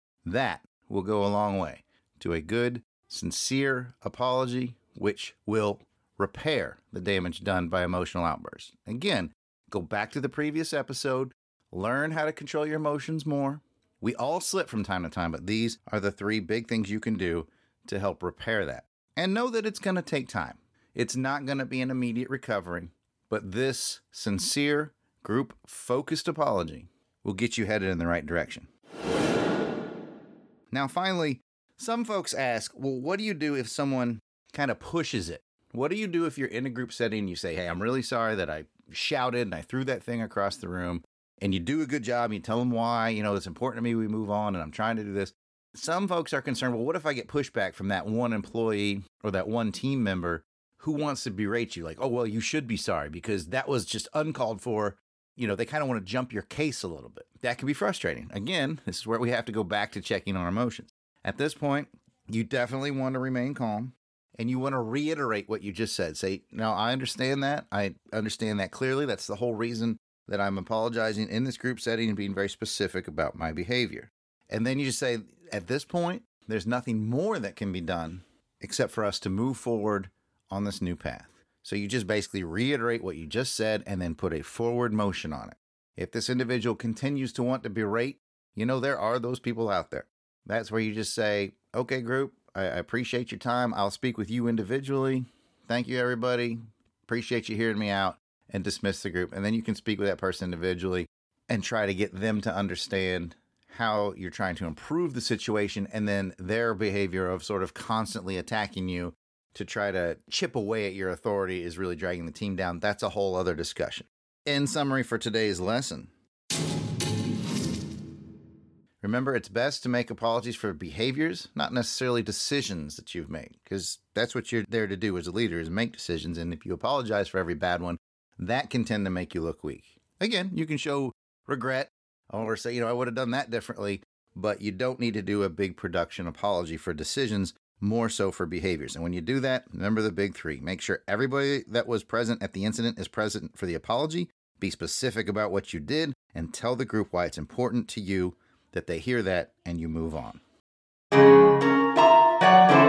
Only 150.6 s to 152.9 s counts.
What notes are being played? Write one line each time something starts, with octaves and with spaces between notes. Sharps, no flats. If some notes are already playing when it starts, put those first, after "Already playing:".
F2 C#3 G#3
C#4 A#4
F4 E5 A#5
F#3 C#5 D5 F#5
E2 D3 C#4 E4 A4 C5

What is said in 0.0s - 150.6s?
That will go a long way to a good, sincere apology, which will repair the damage done by emotional outbursts. Again, go back to the previous episode, learn how to control your emotions more. We all slip from time to time, but these are the three big things you can do to help repair that. And know that it's going to take time. It's not going to be an immediate recovery, but this sincere, group focused apology will get you headed in the right direction. Now, finally, some folks ask, well, what do you do if someone kind of pushes it? What do you do if you're in a group setting and you say, hey, I'm really sorry that I shouted and I threw that thing across the room? And you do a good job, you tell them why, you know, it's important to me we move on and I'm trying to do this. Some folks are concerned, well, what if I get pushback from that one employee or that one team member who wants to berate you? Like, oh, well, you should be sorry because that was just uncalled for. You know, they kind of want to jump your case a little bit. That can be frustrating. Again, this is where we have to go back to checking our emotions. At this point, you definitely want to remain calm and you want to reiterate what you just said. Say, now I understand that. I understand that clearly. That's the whole reason that I'm apologizing in this group setting and being very specific about my behavior. And then you just say, at this point, there's nothing more that can be done except for us to move forward on this new path. So you just basically reiterate what you just said and then put a forward motion on it. If this individual continues to want to berate, you know, there are those people out there. That's where you just say, okay, group, I appreciate your time. I'll speak with you individually. Thank you, everybody. Appreciate you hearing me out and dismiss the group. And then you can speak with that person individually and try to get them to understand how you're trying to improve the situation and then their behavior of sort of constantly attacking you to try to chip away at your authority is really dragging the team down. That's a whole other discussion. In summary for today's lesson, remember it's best to make apologies for behaviors, not necessarily decisions that you've made, because that's what you're there to do as a leader is make decisions. And if you apologize for every bad one, that can tend to make you look weak. Again, you can show regret or say, you know, I would have done that differently, but you don't need to do a big production apology for decisions, more so for behaviors. And when you do that, remember the big three. Make sure everybody that was present at the incident is present for the apology, be specific about what you did, and tell the group why it's important to you that they hear that and you move on.